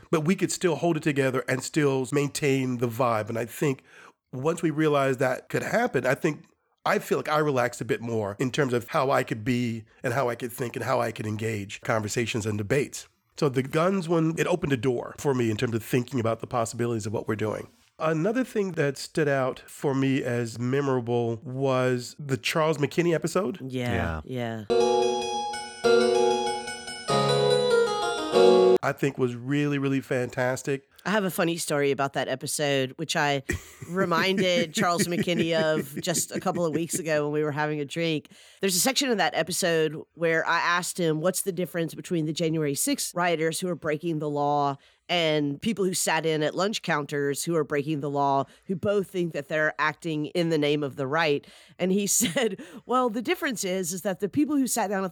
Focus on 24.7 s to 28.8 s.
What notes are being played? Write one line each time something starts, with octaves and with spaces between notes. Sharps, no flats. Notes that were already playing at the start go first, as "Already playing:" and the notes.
Already playing: B2 A#3
G#5
G#5
G#5
F#5
B2 A#3 F5
F#5
G#5
G#5
F#5
F#5
F#5
C#3 F3 G#3 D#5
B4
B4
A#4
G#4
F4
D#4
B2 F#3 A#3 C#4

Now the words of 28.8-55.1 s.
I think was really, really fantastic. I have a funny story about that episode, which I reminded Charles McKinney of just a couple of weeks ago when we were having a drink. There's a section of that episode where I asked him, What's the difference between the January 6th rioters who are breaking the law and people who sat in at lunch counters who are breaking the law, who both think that they're acting in the name of the right. And he said, well, the difference is, is that the people who sat down at